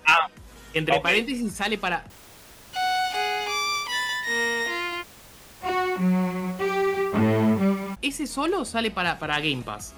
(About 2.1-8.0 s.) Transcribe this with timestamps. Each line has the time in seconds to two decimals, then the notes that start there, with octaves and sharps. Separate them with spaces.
2.74 F#5
3.13 G#4 F#5
3.49 D6
3.89 B5 A6
4.25 A#3 A#6
4.69 F4
5.64 F#4
6.00 F#3
6.60 G4
7.12 A2
7.58 G3